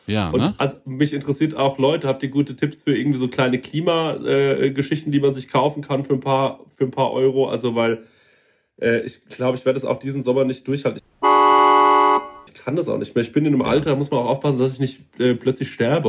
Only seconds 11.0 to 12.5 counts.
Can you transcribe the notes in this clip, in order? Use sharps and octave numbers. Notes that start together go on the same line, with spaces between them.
D4 F#4 G#4 B5